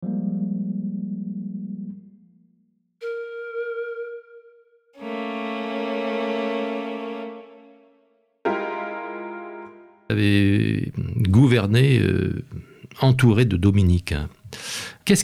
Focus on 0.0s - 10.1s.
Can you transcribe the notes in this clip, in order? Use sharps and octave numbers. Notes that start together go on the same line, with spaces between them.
F3 G3 G#3 A#3
A#4
A3 A#3 C#4
G#3 E4 F4 G4 A#4